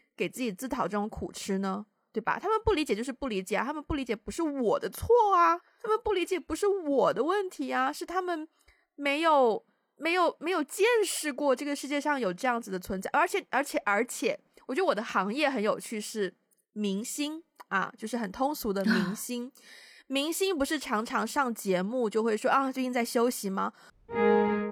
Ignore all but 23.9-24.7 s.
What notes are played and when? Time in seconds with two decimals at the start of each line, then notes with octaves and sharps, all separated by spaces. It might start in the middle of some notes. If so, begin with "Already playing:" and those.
24.12 G#3 G#4 A#4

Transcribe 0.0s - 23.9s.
给自己自讨这种苦吃呢？对吧？他们不理解就是不理解啊，他们不理解不是我的错啊，他们不理解不是我的问题啊，是他们没有。没有没有见识过这个世界上有这样子的存在，而且而且而且，我觉得我的行业很有趣，是明星啊，就是很通俗的明 星。明星不是常常上节目就会说啊，最近在休息吗？